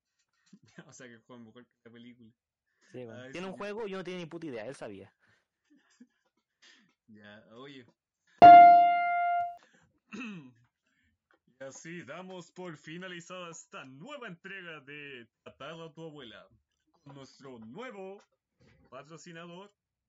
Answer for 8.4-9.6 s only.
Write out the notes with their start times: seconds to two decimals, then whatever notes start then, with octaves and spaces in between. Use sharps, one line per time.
8.42 F5